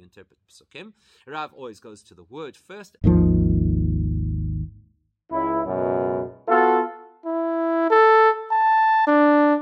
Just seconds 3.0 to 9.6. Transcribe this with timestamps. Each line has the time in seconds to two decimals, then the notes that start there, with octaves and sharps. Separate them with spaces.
3.04 G#1 D#2 D#3 F3
5.31 C#2 E4
5.64 C#2 F#2 B2
6.48 B3 F4 F#4 A4
7.26 E4
7.90 A4
8.51 A5
9.07 D4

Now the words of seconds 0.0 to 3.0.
interpret Psukim. Rav always goes to the word first,